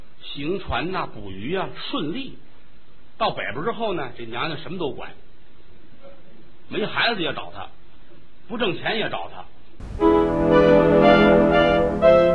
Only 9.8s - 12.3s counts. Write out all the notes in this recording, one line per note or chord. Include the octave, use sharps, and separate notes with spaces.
E3 G#3 B3 D4 E4 G#4
B4 D5
D5 F5
D5 F5
F3 C5 E5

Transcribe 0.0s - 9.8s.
行船呐、捕鱼啊顺利。到北边之后呢，这娘娘什么都管，没孩子也找她，不挣钱也找她，